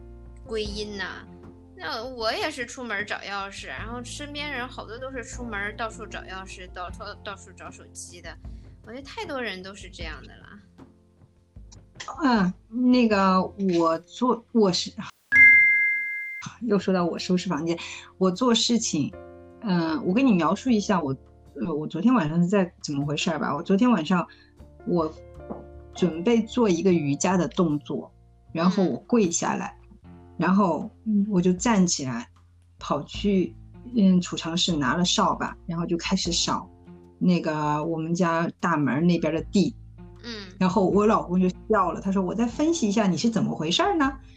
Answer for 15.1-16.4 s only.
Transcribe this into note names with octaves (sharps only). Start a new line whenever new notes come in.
G#6 C7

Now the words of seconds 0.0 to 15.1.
归因呐。那我也是出门找钥匙，然后身边人好多都是出门到处找钥匙，到处到处找手机的。我觉得太多人都是这样的了。嗯，那个我做卧室，